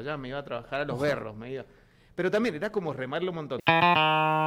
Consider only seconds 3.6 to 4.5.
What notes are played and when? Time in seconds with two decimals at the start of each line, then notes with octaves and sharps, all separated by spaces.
3.68 E3
3.82 F3
3.96 D#3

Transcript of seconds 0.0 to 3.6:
Allá me iba a trabajar a Los Berros, me iba. Pero también era como remarlo un montón.